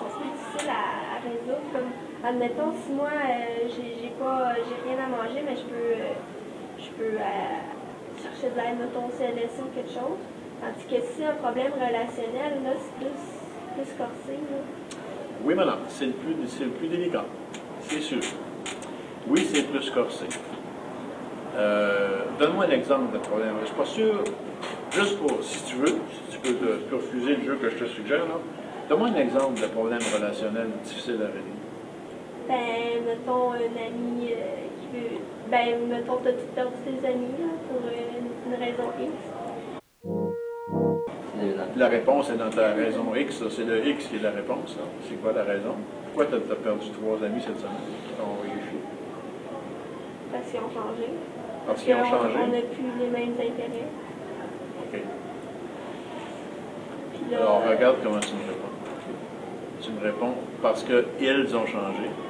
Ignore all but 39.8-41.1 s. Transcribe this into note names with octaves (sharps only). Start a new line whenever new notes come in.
G2 F3 G#3 A#4
G2 E3 A#3